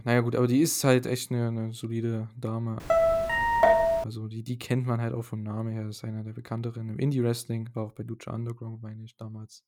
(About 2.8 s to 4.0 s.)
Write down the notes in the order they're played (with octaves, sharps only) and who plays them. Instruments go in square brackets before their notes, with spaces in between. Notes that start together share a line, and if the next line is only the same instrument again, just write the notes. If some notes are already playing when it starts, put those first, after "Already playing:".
[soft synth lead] E5
A#5
[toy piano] E5